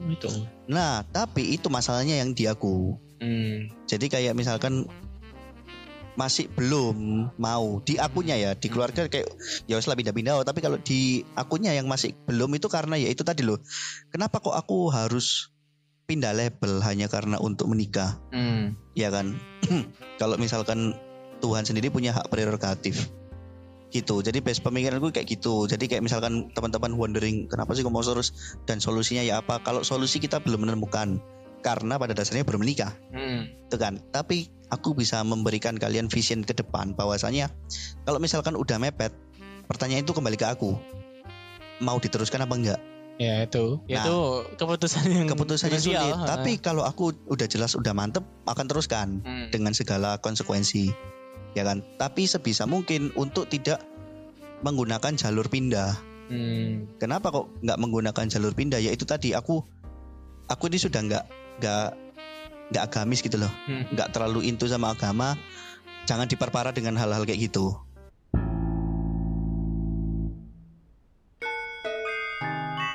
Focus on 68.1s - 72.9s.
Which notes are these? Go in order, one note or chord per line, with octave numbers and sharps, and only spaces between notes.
A1 F2 A2
A#4 A5 F#6 C#7
A4 D#5 E5 F#6
D#6 G6 C7 D#7
C3 D#3 D#4 G#5 A6
C#6 A#6 B6 E7 F#7